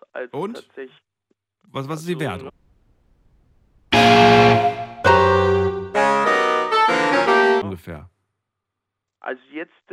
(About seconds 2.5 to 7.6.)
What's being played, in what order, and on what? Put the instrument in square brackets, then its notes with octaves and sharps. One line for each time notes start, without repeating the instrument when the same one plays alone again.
[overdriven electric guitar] A#2 G#4 [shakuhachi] F5
[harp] F#2 C#6 [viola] G4 [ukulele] B4 C5 A#5
[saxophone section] C#3 G#3
F#3 B3 D#4 G4 A#4 D#5
A4
D3 E3 F3 A#3
A#2 D#3 F#3 C#4
A3 A#3 G4